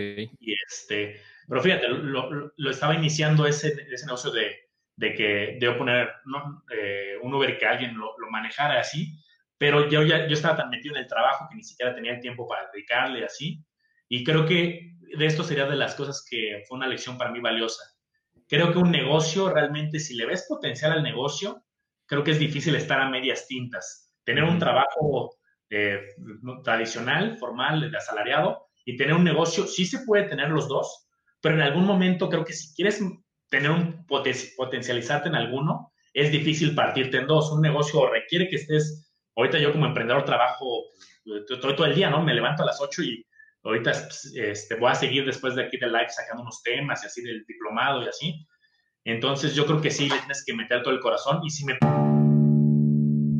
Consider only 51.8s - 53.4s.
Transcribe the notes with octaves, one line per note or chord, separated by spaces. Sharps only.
D2